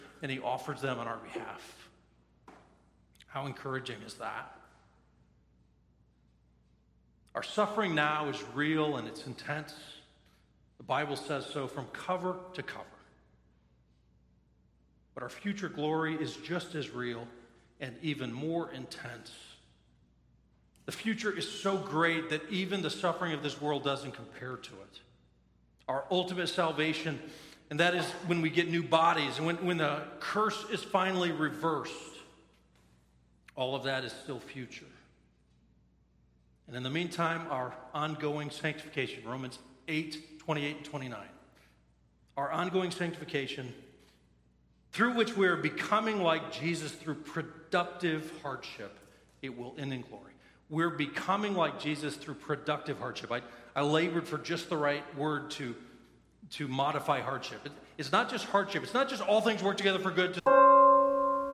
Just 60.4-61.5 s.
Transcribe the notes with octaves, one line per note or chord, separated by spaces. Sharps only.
C#4 C5